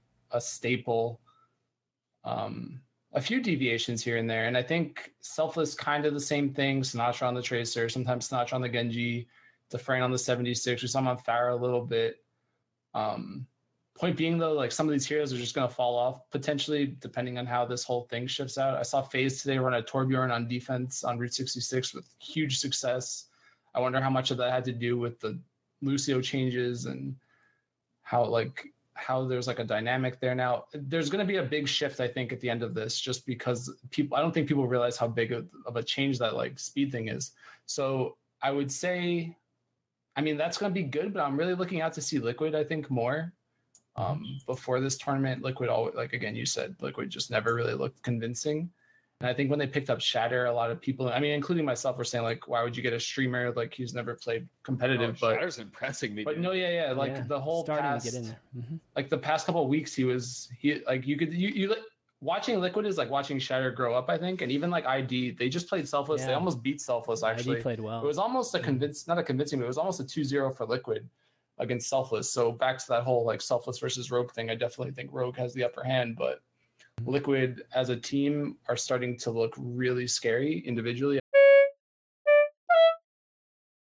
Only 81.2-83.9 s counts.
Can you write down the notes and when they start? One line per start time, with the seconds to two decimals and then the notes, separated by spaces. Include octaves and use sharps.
81.34 C#5
82.27 D5
82.70 F5
82.74 E5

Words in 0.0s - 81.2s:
a staple. Um, a few deviations here and there, and I think Selfless kind of the same thing. Sinatraa on the Tracer, sometimes Sinatraa on the Genji, Defrain on the 76, we saw him on Pharah a little bit. Um, point being though, like some of these heroes are just going to fall off potentially, depending on how this whole thing shifts out. I saw FaZe today run a Torbjorn on defense on Route 66 with huge success. I wonder how much of that had to do with the Lucio changes and how like how there's like a dynamic there now. There's going to be a big shift, I think, at the end of this, just because people. I don't think people realize how big of, a change that like speed thing is. So I would say, I mean, that's going to be good, but I'm really looking out to see Liquid. I think more um, before this tournament. Liquid, always like again, you said Liquid just never really looked convincing. And I think when they picked up Shatter, a lot of people, I mean, including myself, were saying like, why would you get a streamer like he's never played competitive? Oh, but Shatter's impressing me. but dude. no, yeah, yeah, like Yeah, the whole starting past, to get in there. hmm like the past couple of weeks, he was he like you could you you li- watching Liquid is like watching Shatter grow up, I think, and even like ID, they just played selfless. They almost beat selfless actually. ID played well. It was almost a convince, not a convincing, but it was almost a 2-0 for Liquid against Selfless. So back to that whole like Selfless versus Rogue thing, I definitely think Rogue has the upper hand, but Mm-hmm. Liquid as a team are starting to look really scary individually.